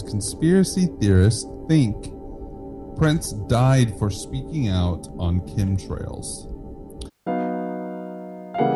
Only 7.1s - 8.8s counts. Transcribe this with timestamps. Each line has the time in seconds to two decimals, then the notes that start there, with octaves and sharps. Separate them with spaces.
7.26 F#3 B3 D#4 F5
8.54 F5
8.58 C#3 E3 G3 A#3 F#5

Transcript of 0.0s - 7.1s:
Conspiracy Theorists Think Prince Died for Speaking Out on Chemtrails.